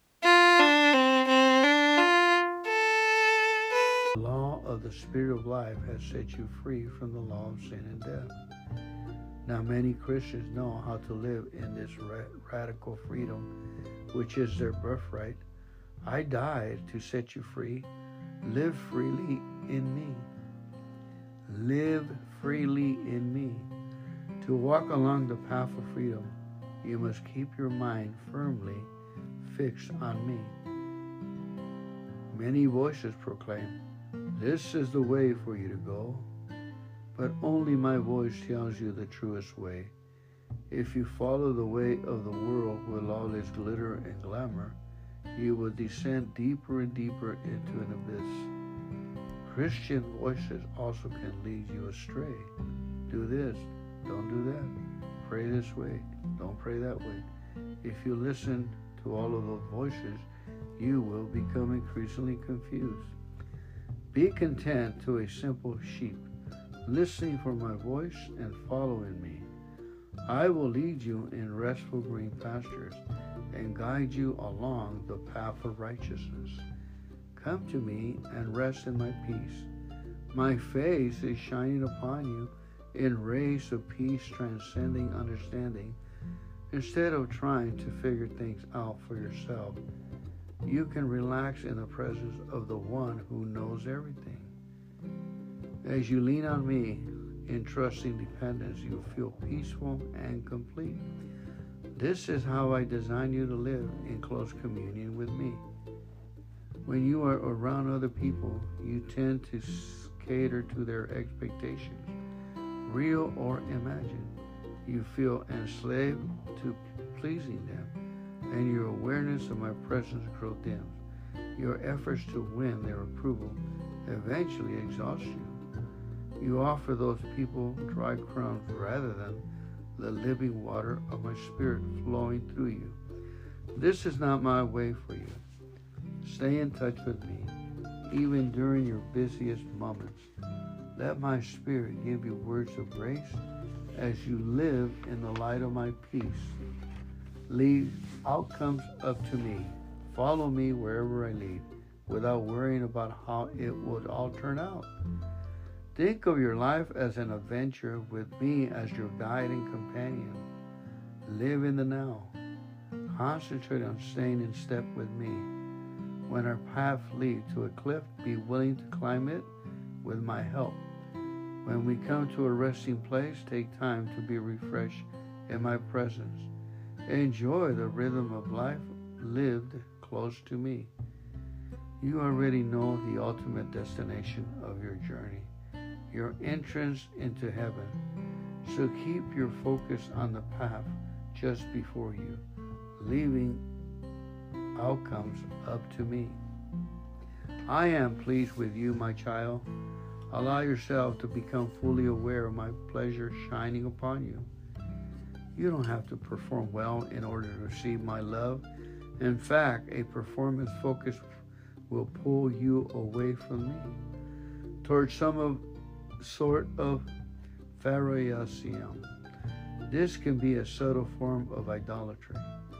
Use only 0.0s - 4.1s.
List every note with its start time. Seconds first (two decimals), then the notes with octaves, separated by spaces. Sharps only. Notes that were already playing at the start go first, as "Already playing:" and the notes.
0.24 F4
0.59 D4
0.93 C4
1.28 C4
1.63 D4
1.97 F4
2.68 A4
3.72 B4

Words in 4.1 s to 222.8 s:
law of the Spirit of life has set you free from the law of sin and death. Now, many Christians know how to live in this radical freedom which is their birthright. I died to set you free. Live freely in me. Live freely in me. To walk along the path of freedom, you must keep your mind firmly fixed on me. Many voices proclaim, This is the way for you to go. But only my voice tells you the truest way. If you follow the way of the world with all its glitter and glamour, you will descend deeper and deeper into an abyss. Christian voices also can lead you astray. Do this, don't do that. Pray this way, don't pray that way. If you listen to all of those voices, you will become increasingly confused. Be content to a simple sheep, listening for my voice and following me. I will lead you in restful green pastures and guide you along the path of righteousness. Come to me and rest in my peace. My face is shining upon you in rays of peace transcending understanding. Instead of trying to figure things out for yourself, you can relax in the presence of the one who knows everything. As you lean on me, in trusting dependence, you feel peaceful and complete. This is how I design you to live in close communion with me. When you are around other people, you tend to cater to their expectations, real or imagined. You feel enslaved to pleasing them, and your awareness of my presence grows dim. Your efforts to win their approval eventually exhaust you. You offer those people dry crumbs rather than the living water of my spirit flowing through you. This is not my way for you. Stay in touch with me, even during your busiest moments. Let my spirit give you words of grace as you live in the light of my peace. Leave outcomes up to me. Follow me wherever I lead without worrying about how it would all turn out. Think of your life as an adventure with me as your guide and companion. Live in the now. Concentrate on staying in step with me. When our path leads to a cliff, be willing to climb it with my help. When we come to a resting place, take time to be refreshed in my presence. Enjoy the rhythm of life lived close to me. You already know the ultimate destination of your journey your entrance into heaven. So keep your focus on the path just before you, leaving outcomes up to me. I am pleased with you, my child. Allow yourself to become fully aware of my pleasure shining upon you. You don't have to perform well in order to receive my love. In fact, a performance focus will pull you away from me towards some of sort of Pharisaism. This can be a subtle form of idolatry.